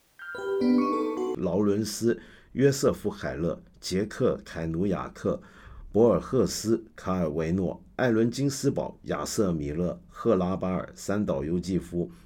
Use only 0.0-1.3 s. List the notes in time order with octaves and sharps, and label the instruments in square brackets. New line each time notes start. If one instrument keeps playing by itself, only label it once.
[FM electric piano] F6 G6
G4 B4
B3 D4 B4
D#4 C#6
A4 C#6
F#4 C6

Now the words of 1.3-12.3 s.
劳伦斯、约瑟夫海勒、杰克凯努亚克、博尔赫斯、卡尔维诺、艾伦金斯堡、亚瑟米勒、赫拉巴尔、三岛由纪夫。